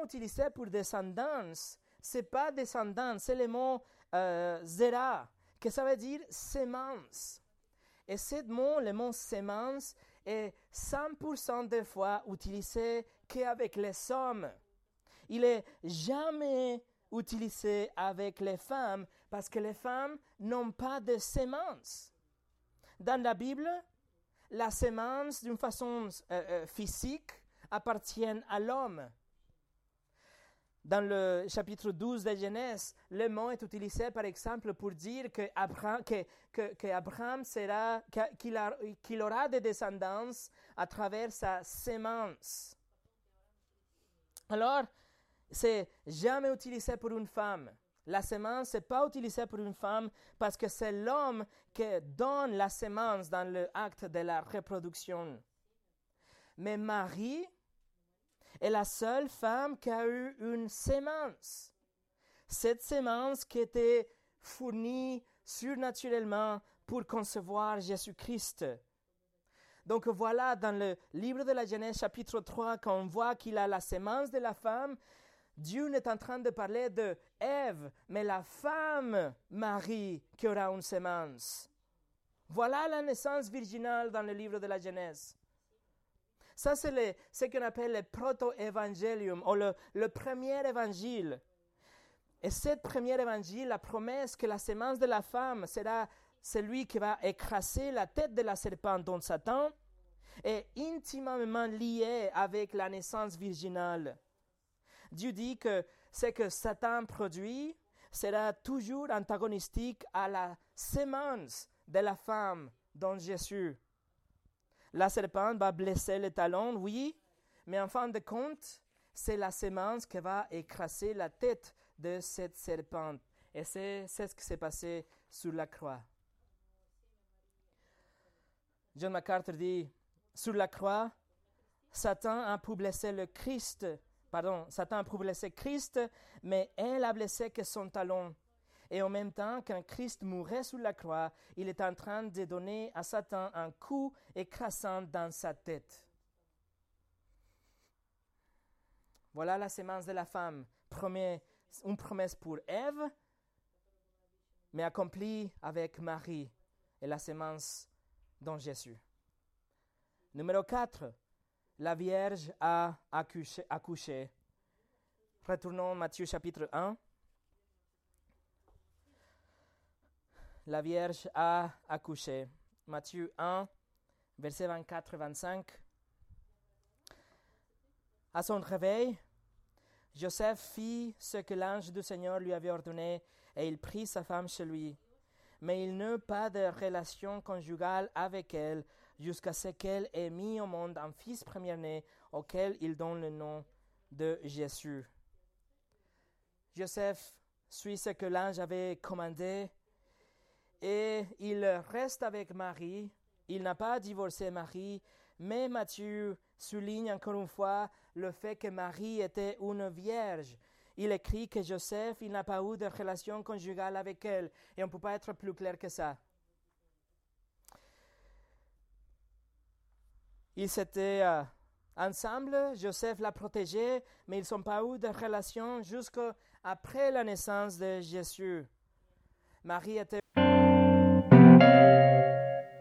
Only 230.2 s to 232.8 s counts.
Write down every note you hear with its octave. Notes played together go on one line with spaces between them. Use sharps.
F#2 C4 D4
C3 F3 B3 G4
C#5 D#5 F5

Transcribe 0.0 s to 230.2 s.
utilisé pour descendance, c'est pas descendance, c'est le mot euh, zera, que ça veut dire semence. Et ce mot, le mot semence, est 100% des fois utilisé qu'avec les hommes. Il est jamais utilisé avec les femmes parce que les femmes n'ont pas de sémence. Dans la Bible, la sémence, d'une façon euh, euh, physique, appartient à l'homme. Dans le chapitre 12 de Genèse, le mot est utilisé par exemple pour dire que Abraham, sera, qu'il aura des descendants à travers sa sémence. Alors, c'est jamais utilisé pour une femme. La semence n'est pas utilisée pour une femme parce que c'est l'homme qui donne la semence dans l'acte de la reproduction. Mais Marie est la seule femme qui a eu une semence. Cette semence qui était fournie surnaturellement pour concevoir Jésus-Christ. Donc voilà, dans le livre de la Genèse chapitre 3, quand on voit qu'il a la semence de la femme, Dieu n'est en train de parler de Ève, mais la femme Marie qui aura une semence. Voilà la naissance virginale dans le livre de la Genèse. Ça, c'est ce qu'on appelle le proto-évangélium, ou le, premier évangile. Et cette premier évangile, la promesse que la semence de la femme sera celui qui va écraser la tête de la serpente, dont Satan, est intimement lié avec la naissance virginale. Dieu dit que ce que Satan produit sera toujours antagonistique à la semence de la femme dans Jésus. La serpente va blesser le talon, oui, mais en fin de compte, c'est la semence qui va écraser la tête de cette serpente. Et c'est ce qui s'est passé sur la croix. John MacArthur dit, sur la croix, Satan a pu blesser le Christ pardon, Satan a pu blesser Christ, mais elle a blessé que son talon. Et en même temps, quand Christ mourait sur la croix, il est en train de donner à Satan un coup écrasant dans sa tête. Voilà la sémence de la femme, une promesse pour Ève, mais accomplie avec Marie et la sémence dans Jésus. Numéro 4, la Vierge a accouché. Retournons Matthieu chapitre 1. La Vierge a accouché. Matthieu 1, versets 24-25. À son réveil, Joseph fit ce que l'ange du Seigneur lui avait ordonné et il prit sa femme chez lui mais il n'eut pas de relation conjugale avec elle jusqu'à ce qu'elle ait mis au monde un fils premier-né auquel il donne le nom de Jésus. Joseph suit ce que l'ange avait commandé et il reste avec Marie. Il n'a pas divorcé Marie, mais Matthieu souligne encore une fois le fait que Marie était une vierge il écrit que Joseph, il n'a pas eu de relation conjugale avec elle. Et on ne peut pas être plus clair que ça. Ils étaient euh, ensemble, Joseph l'a protégé, mais ils n'ont pas eu de relation jusqu'après la naissance de Jésus. Marie était